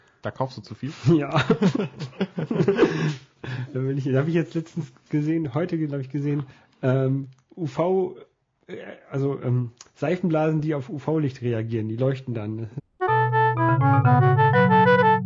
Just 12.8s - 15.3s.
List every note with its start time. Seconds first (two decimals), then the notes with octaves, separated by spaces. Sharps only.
13.01 F#4
13.08 B2 A4
13.32 A4
13.57 B2 E4
13.69 C#3
13.81 A2 C#4
13.93 B2
14.05 C#3 B3
14.21 F#4
14.37 A4
14.53 F#3 B4
14.70 A4
14.86 B4
14.98 B4
15.03 A4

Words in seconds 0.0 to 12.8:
Da kaufst du zu viel. Ja. da will ich, da habe ich jetzt letztens gesehen, heute glaube ich gesehen, ähm, UV, äh, also ähm, Seifenblasen, die auf UV-Licht reagieren, die leuchten dann.